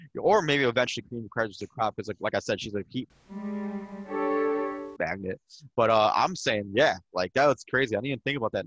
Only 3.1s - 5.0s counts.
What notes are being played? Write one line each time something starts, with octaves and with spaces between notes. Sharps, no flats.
G3 G#3
D4 G4 A4 C#5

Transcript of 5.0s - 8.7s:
magnet. But uh, I'm saying yeah, like that was crazy. I didn't even think about that.